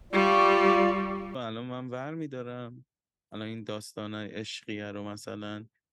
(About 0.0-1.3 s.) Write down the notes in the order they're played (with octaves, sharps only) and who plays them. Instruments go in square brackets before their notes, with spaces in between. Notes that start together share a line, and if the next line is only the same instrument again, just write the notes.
[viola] G3 [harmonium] F4 D5 [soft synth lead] C#6